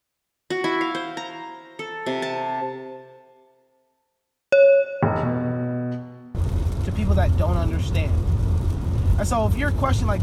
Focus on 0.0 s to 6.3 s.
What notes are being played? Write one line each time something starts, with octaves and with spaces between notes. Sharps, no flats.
F#4
E4
F5
C5
A#5
A4
C3
A5
C#5
F1
B2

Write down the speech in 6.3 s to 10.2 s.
to people that don't understand. And so if you're questioning like,